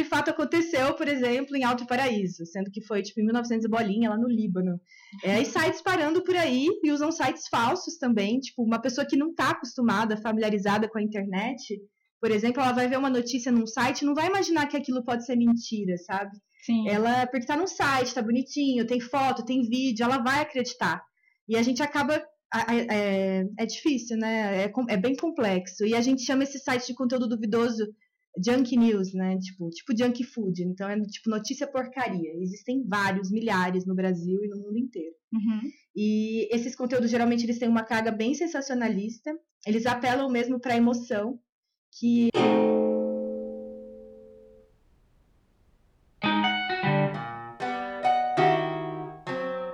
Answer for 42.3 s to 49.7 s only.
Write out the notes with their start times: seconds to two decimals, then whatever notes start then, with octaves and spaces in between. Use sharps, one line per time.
42.34 A3 C4 D#4 F#4 G#4 A4
46.24 G#3 D#4
46.44 F#5
46.70 F#4
46.83 D3 G3
47.14 A#2
47.60 G3 B3
48.03 D#5 F#5
48.37 D#3 E4 F#4 G4
49.27 F#3 C4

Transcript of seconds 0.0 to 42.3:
fato aconteceu, por exemplo, em Alto Paraíso, sendo que foi tipo em 1900 e bolinha, lá no Líbano. É, e sites parando por aí e usam sites falsos também, tipo, uma pessoa que não está acostumada, familiarizada com a internet, por exemplo, ela vai ver uma notícia num site e não vai imaginar que aquilo pode ser mentira, sabe? Sim. Ela, porque tá no site, tá bonitinho, tem foto, tem vídeo, ela vai acreditar. E a gente acaba. a- É, é difícil, né? É, é bem complexo. E a gente chama esse site de conteúdo duvidoso junk news, né? Tipo, tipo junk food. Então é tipo notícia porcaria. Existem vários, milhares no Brasil e no mundo inteiro. Uhum. E esses conteúdos geralmente eles têm uma carga bem sensacionalista. Eles apelam mesmo para emoção, que